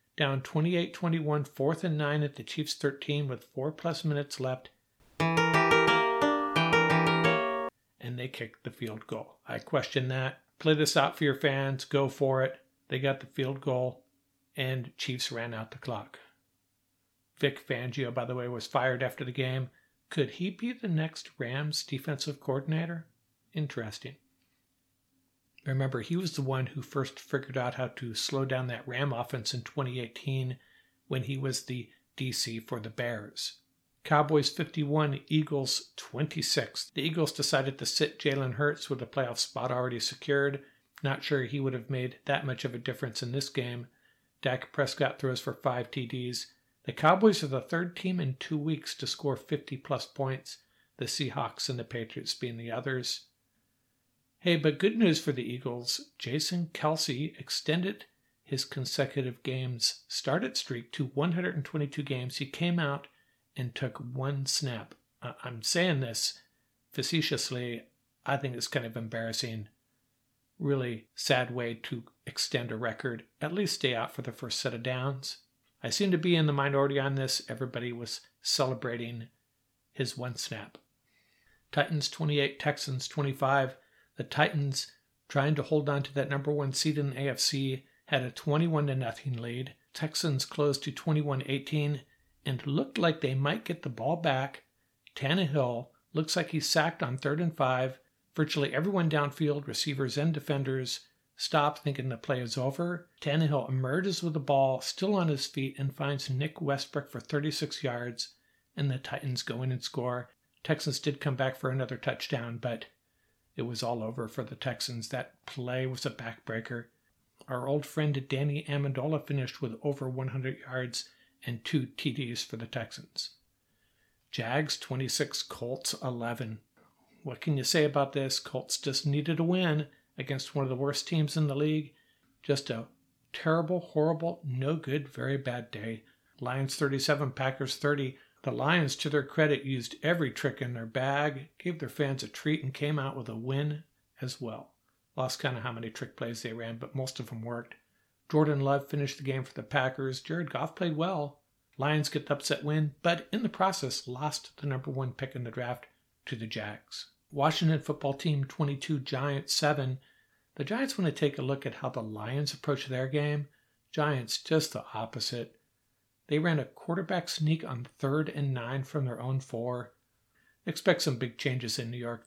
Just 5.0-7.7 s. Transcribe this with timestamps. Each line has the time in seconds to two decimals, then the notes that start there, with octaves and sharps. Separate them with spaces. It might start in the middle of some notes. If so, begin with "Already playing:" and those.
5.20 E3
5.37 A#4
5.54 E3 G4
5.71 A#4
5.87 A#3 A#4
6.21 D4
6.56 E3 G5
6.73 A#4
6.90 E3 G4
7.07 A#4
7.24 A#3 C#5